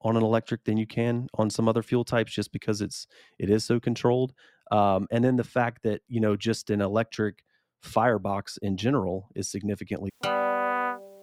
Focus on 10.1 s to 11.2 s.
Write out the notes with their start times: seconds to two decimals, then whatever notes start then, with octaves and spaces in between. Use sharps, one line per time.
10.23 G3 B3